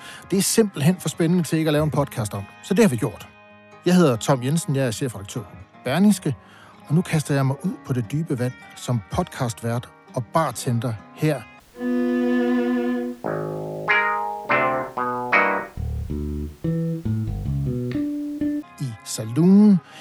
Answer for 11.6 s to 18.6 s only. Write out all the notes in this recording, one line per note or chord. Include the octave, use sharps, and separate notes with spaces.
B3 F4
G#1
G#3 G#4 A#4
D2 C3 C4 D4
B2
G2 A#3 E4 F#4 D#5
D1
D2
E3
A2
G1
C#2
B2
D4
D4